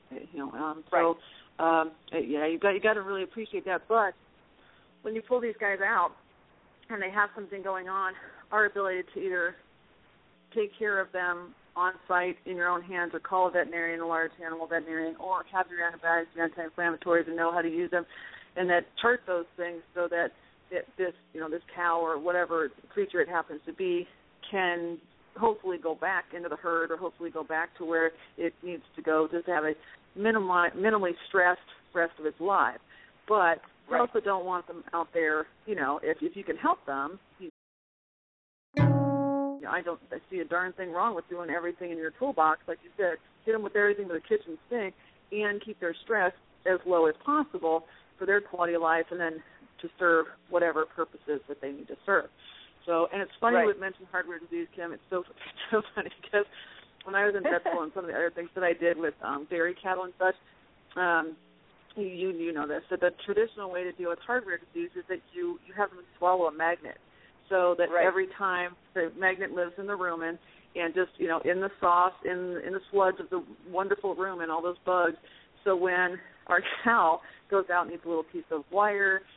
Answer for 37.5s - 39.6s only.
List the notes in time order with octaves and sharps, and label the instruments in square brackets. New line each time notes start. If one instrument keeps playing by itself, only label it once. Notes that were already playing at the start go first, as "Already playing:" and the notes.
[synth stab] B2 E3 D4 [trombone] C#4